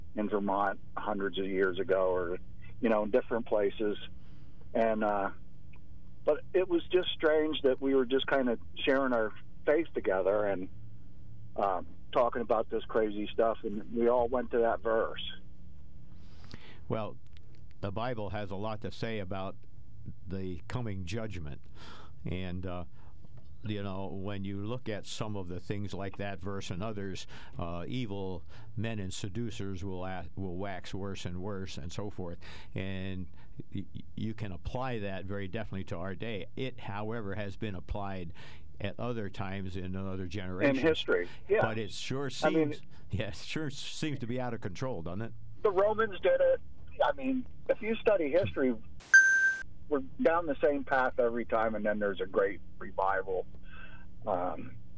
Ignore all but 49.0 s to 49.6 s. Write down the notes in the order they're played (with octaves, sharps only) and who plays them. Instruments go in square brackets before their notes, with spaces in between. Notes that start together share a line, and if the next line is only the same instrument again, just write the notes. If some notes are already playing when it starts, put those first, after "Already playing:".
[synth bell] G6